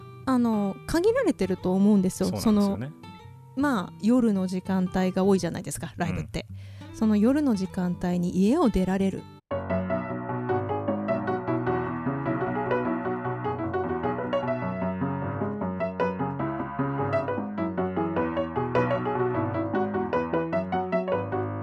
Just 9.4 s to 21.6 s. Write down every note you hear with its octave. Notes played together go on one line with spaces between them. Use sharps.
F#1 C#5
F#2 E5
B1 E5
B1
B2
G#1 F#4
G#1 G#4
G#2 C#5
B1 E5
B1 F#4
B2 E4
E2 F#4
E2
C#3
B1 E4
F#4
B1
G#4
B2 B4
B1 E4
B1 F#4
B2 F#4
F#1 G#4
E4
F#1
F#4
E2
F#4
B1 G#4
B4
B1
C#5
B2 E5
F#2
F#2
C#3
G#1
G#3
F#2
F#2 E5
F#2 B4
C#3 G#4
C#2 E4
C#2
C#3
G#1 G#4
E5
G#1
B4
G#2
F#2 E4
F#2 F#4
E3 G#4
E2 B4
E2 C#5
B2 G#4
B1 B4
C#5
B1
G#4
B2 F#4
G#1 E4
G#1 E4
G#2 F#4
E2 F#4
E2 B4
E3 B4
F#2 E5
F#3 F#5
F#3 E5
C#5
G#1 B4
G#1 F#4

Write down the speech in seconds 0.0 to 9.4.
あの限られてると思うんですよ。そうなんですよね。まあ夜の時間帯が多いじゃないですかライブって、その夜の時間帯に家を出られる、